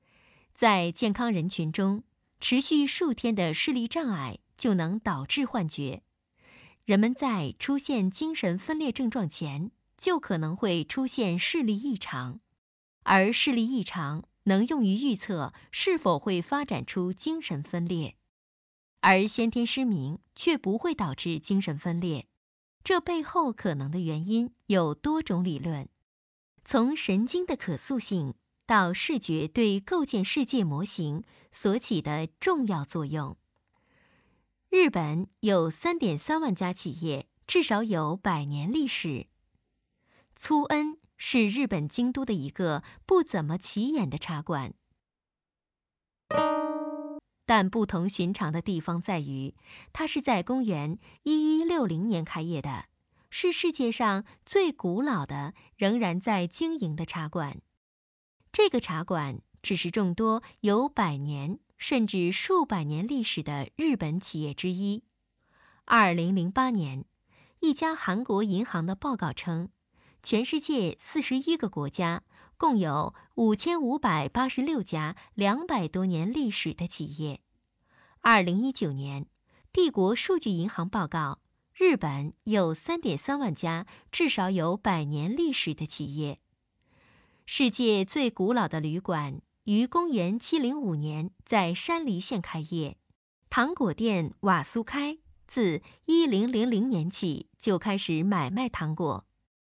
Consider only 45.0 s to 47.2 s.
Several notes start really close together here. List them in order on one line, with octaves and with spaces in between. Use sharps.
D#5 D4 D#4